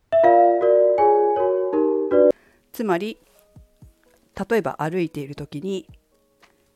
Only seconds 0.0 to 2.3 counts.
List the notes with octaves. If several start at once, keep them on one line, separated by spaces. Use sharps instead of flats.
E5
F4 A#4 D5 F5
F#4 A#4 D5
F4 G#4 C#5 G#5
F#4 A#4 C#5
D#4 G4 A#4
D4 F#4 B4 D5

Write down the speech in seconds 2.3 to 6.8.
つまり例えば歩いている時に